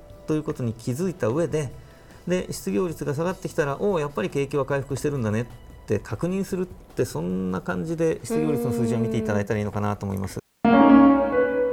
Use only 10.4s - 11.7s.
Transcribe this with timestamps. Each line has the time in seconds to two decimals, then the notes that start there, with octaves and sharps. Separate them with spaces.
10.65 A#3
10.73 C#4
10.81 D#4
10.89 C#4
11.32 B4